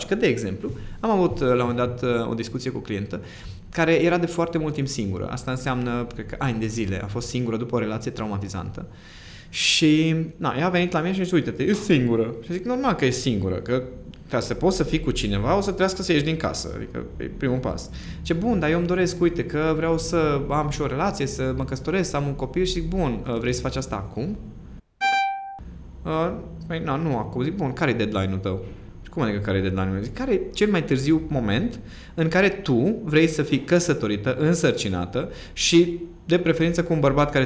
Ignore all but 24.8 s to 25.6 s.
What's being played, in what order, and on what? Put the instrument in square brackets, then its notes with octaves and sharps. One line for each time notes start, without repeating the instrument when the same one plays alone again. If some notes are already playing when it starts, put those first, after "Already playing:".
[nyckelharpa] G5